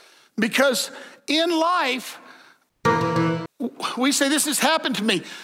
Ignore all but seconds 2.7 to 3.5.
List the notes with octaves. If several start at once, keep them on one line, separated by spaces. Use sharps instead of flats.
E3 A#3
E3
E3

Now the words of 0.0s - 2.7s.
Because in life,